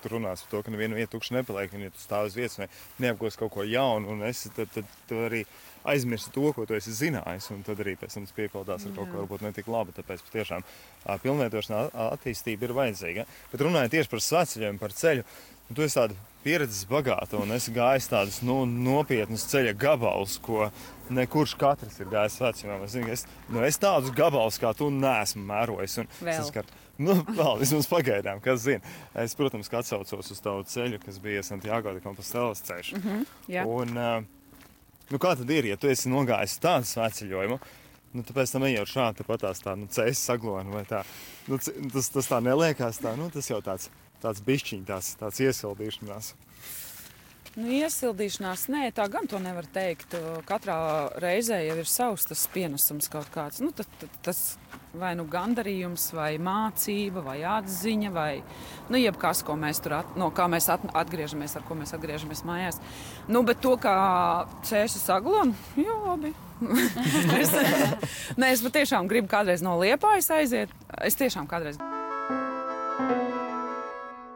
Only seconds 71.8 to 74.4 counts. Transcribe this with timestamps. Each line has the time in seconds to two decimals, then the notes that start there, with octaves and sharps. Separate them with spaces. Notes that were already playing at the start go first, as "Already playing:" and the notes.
Already playing: C#4 E4
71.91 A4
72.10 C#5
72.30 C4 E5
72.50 E4
72.69 A4
72.88 C#5
72.99 C4
73.08 B3 E5
73.28 E4
73.47 A4
73.67 C#5